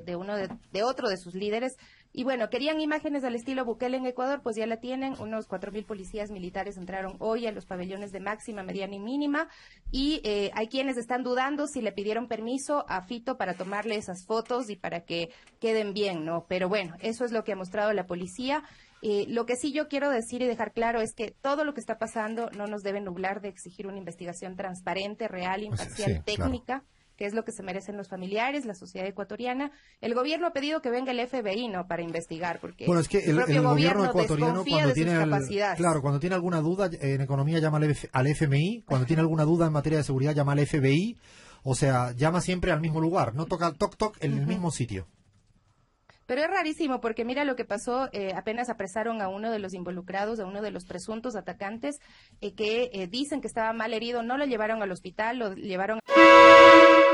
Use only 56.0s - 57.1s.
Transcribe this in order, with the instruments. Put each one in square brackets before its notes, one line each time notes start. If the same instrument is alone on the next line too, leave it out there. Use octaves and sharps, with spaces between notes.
[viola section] E4 B4 [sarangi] C#5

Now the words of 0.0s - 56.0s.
de uno de, de otro de sus líderes. Y bueno, querían imágenes al estilo Bukele en Ecuador, pues ya la tienen. Unos cuatro mil policías militares entraron hoy a los pabellones de máxima, mediana y mínima. Y eh, hay quienes están dudando si le pidieron permiso a Fito para tomarle esas fotos y para que queden bien, ¿no? Pero bueno, eso es lo que ha mostrado la policía. Eh, lo que sí yo quiero decir y dejar claro es que todo lo que está pasando no nos debe nublar de exigir una investigación transparente, real, imparcial, técnica que es lo que se merecen los familiares, la sociedad ecuatoriana. El gobierno ha pedido que venga el FBI, ¿no?, para investigar, porque bueno, es que el, gobierno, ecuatoriano cuando tiene claro, cuando tiene alguna duda en economía llama al FMI, cuando tiene alguna duda en materia de seguridad llama al FBI, o sea, llama siempre al mismo lugar, no toca toc toc en el mismo sitio. Pero es rarísimo porque mira lo que pasó, eh, apenas apresaron a uno de los involucrados, a uno de los presuntos atacantes, eh, que eh, dicen que estaba mal herido, no lo llevaron al hospital, lo llevaron